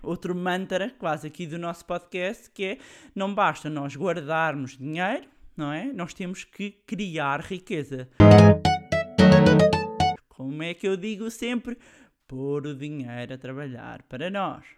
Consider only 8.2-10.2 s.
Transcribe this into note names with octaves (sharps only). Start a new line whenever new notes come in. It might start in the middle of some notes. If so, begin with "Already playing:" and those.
Already playing: G#2 E3 G#3 D#4
F#5
G#5
F#5
E5
D#3 F#3 A3 D#4 D#5
C#5
B4
D#5
A5
F#5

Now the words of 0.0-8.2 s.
Outro mantra quase aqui do nosso podcast que é não basta nós guardarmos dinheiro, não é? Nós temos que criar riqueza.